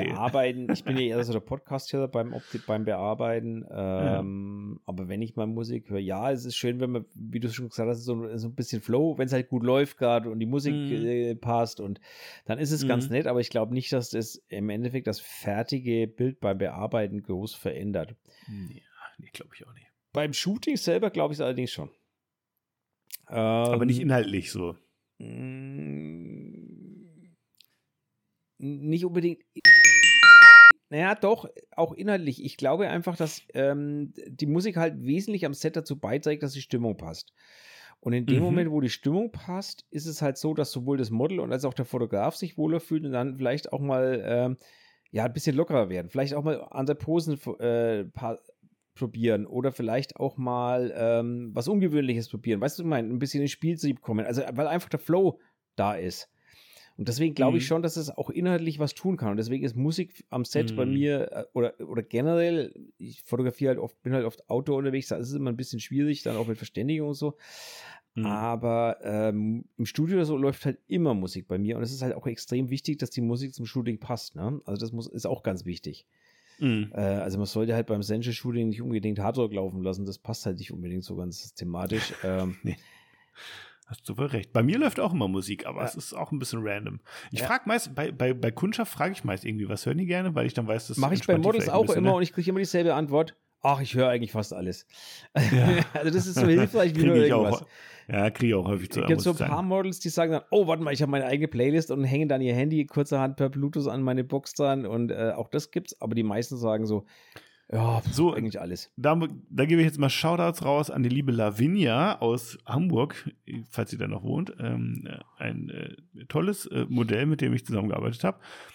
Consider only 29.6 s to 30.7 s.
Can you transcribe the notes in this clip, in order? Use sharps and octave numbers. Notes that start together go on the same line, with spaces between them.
A#6
D7
F7
F6
A#6